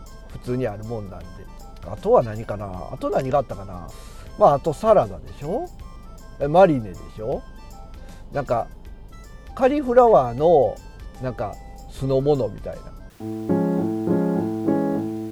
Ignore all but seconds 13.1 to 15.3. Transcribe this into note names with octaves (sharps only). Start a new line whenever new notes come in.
A2
F3 G#3 C#4
A2
F3 G#3 C#4
A2
E3 G#3 C#4
A2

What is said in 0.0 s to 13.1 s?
うん、普通にあるもんなんで。あとは何かな。あと何があったかな。まああとサラダでしょ。マリネでしょ。なんかカリフラワーのなんか酢の物みたいな。